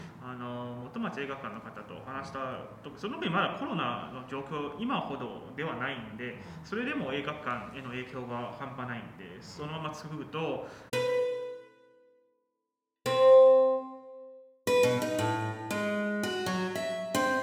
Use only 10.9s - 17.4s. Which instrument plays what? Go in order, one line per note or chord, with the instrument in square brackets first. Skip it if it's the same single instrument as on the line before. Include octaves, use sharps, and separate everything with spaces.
[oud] B4
C4
[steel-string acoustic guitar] B4
B2
D#4
A2
G#3
F#4
F#3
E5
C4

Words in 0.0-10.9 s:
あの元町映画館の方と話した時その時まだコロナの状況今ほどではないんでそれでも映画館への影響が半端ないんでそのまま続くと